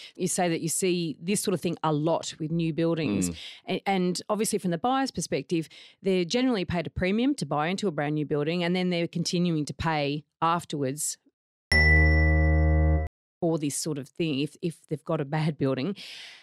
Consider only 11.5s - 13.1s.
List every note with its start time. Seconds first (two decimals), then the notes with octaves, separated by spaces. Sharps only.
11.72 D#2 B6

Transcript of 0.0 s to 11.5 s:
You say that you see this sort of thing a lot with new buildings. Mm. A- And obviously, from the buyer's perspective, they're generally paid a premium to buy into a brand new building and then they're continuing to pay afterwards